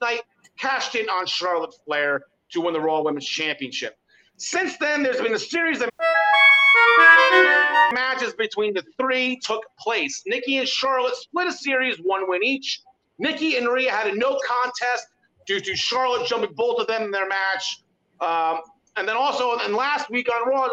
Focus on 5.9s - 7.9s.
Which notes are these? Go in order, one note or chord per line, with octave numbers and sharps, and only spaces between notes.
E5
G#5
C#6
C#6
A#4
D6
E4
C5
F#4
D4
A#5